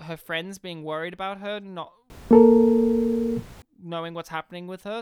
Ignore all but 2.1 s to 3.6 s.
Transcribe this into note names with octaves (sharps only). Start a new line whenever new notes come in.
A#3 A4 A#4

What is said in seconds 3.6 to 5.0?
knowing what's happening with her.